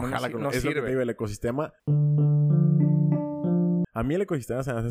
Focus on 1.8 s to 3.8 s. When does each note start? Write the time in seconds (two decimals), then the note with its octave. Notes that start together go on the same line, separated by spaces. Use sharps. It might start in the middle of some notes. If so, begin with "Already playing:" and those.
1.88 D3
2.18 D3
2.50 F3
2.80 D4
3.12 D4
3.44 F3